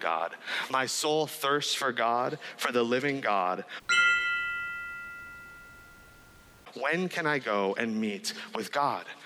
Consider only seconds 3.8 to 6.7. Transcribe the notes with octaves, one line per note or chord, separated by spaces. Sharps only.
F6 B6 C7 E7 F#7 G7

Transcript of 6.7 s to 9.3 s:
When can I go and meet with God?